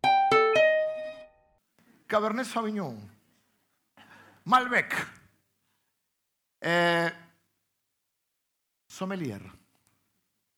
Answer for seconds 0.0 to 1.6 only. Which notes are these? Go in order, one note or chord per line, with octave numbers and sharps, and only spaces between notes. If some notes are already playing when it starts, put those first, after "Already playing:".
G5
A4
D#5